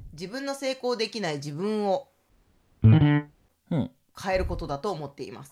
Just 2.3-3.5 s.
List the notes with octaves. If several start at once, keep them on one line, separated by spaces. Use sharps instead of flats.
A2
D#3
D3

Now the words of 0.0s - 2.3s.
自分の成功できない自分を